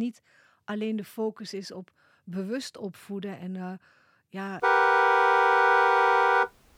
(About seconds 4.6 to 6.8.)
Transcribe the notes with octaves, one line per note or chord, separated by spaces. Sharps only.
G4 A#4 B4 F#5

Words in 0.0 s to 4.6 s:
niet alleen de focus is op bewust opvoeden en eh, ja,